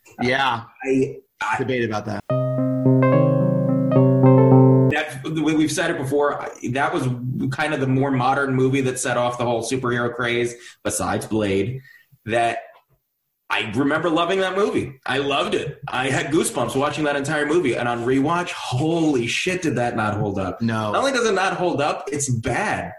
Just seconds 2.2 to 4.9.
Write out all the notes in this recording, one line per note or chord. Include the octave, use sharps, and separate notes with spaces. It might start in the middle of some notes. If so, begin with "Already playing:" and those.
C3 D#5
C4
C3
C5
D#3 C#5
F#3
C4
D#5
C3 C#5
C3 C5
A4
C3